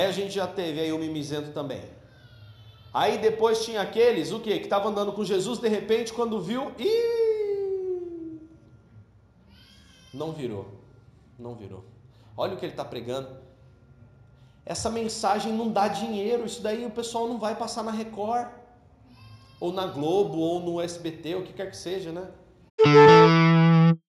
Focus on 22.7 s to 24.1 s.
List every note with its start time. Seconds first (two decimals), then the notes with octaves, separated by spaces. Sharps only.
22.79 A4
22.85 D3
22.93 A4
23.08 E3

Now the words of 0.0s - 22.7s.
a gente já teve aí o mimizento também. Aí depois tinha aqueles, o que? Que estavam andando com Jesus, de repente, quando viu, e não virou. Não virou. Olha o que ele está pregando. Essa mensagem não dá dinheiro, isso daí o pessoal não vai passar na Record, ou na Globo, ou no SBT, ou o que quer que seja, né?